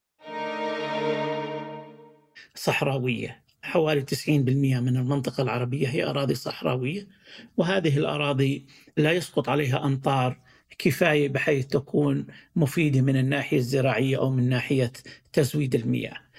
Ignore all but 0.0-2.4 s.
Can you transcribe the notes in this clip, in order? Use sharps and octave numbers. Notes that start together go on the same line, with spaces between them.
D3 A3 D#4 A#4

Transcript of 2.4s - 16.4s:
صحراوية، حوالي 90% من المنطقة العربية هي أراضي صحراوية وهذه الأراضي لا يسقط عليها أمطار كفاية بحيث تكون مفيدة من الناحية الزراعية أو من ناحية تزويد المياه.